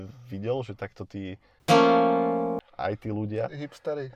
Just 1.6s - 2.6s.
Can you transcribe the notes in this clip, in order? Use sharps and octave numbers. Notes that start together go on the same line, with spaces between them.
F3 A3 A#3 C#4 F4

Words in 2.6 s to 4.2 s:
IT ľudia. Hipstery.